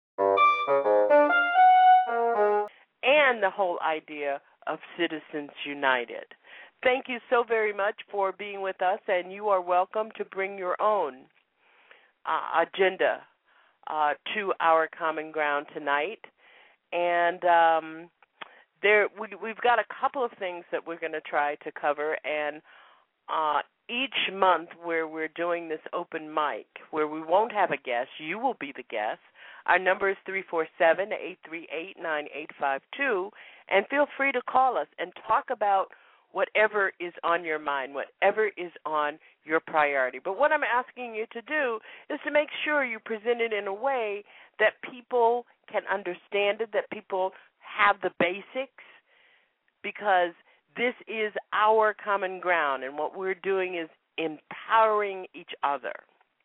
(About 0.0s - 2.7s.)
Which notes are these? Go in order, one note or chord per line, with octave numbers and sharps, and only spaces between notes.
G2
D6
C#3
G#2
D4
F5
F#5
A#3
G#3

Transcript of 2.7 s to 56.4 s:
and the whole idea of Citizens United. Thank you so very much for being with us, and you are welcome to bring your own uh, agenda uh, to our common ground tonight. And um, there, we, we've got a couple of things that we're going to try to cover, and uh, each month where we're doing this open mic, where we won't have a guest, you will be the guest. Our number is three four seven eight three eight nine eight five two, and feel free to call us and talk about whatever is on your mind, whatever is on your priority. But what I'm asking you to do is to make sure you present it in a way that people can understand it, that people have the basics, because this is our common ground, and what we're doing is empowering each other.